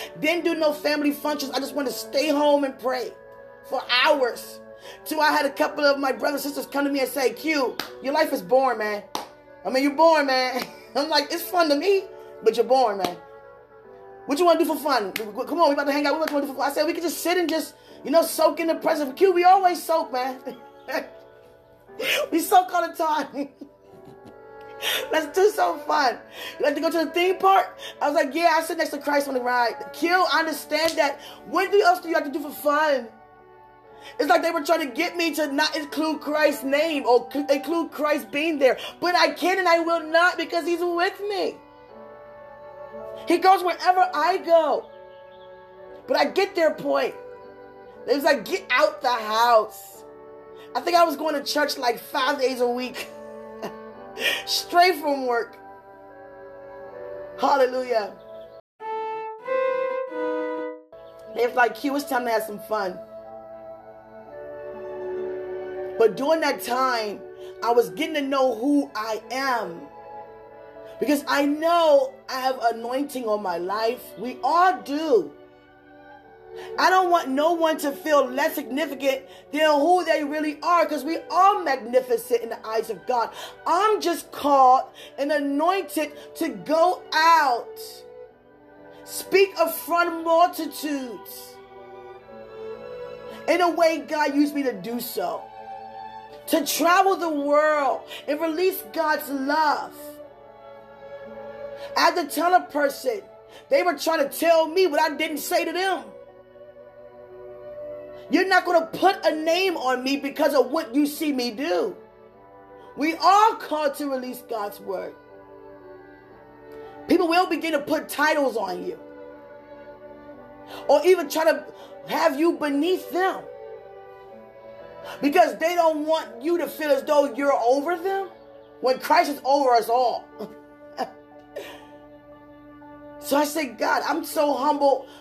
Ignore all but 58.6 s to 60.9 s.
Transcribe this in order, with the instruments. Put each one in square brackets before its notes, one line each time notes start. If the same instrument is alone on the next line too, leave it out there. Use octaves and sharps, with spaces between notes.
[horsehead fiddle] A4
B4 C5
D#4 B4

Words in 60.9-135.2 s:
Was like, Q, it's time to have some fun. But during that time, I was getting to know who I am. Because I know I have anointing on my life. We all do. I don't want no one to feel less significant than who they really are because we are magnificent in the eyes of God. I'm just called and anointed to go out, speak in front of multitudes in a way God used me to do so. To travel the world and release God's love. Tell a person, they were trying to tell me what I didn't say to them. You're not going to put a name on me because of what you see me do. We are called to release God's word. People will begin to put titles on you or even try to have you beneath them because they don't want you to feel as though you're over them when Christ is over us all. So I say, God, I'm so humble.